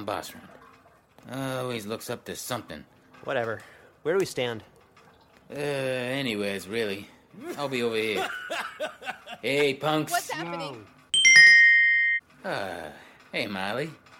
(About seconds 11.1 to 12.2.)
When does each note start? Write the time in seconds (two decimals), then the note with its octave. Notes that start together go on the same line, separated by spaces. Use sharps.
11.14 G7
11.25 C7
11.36 A#6
11.47 A#6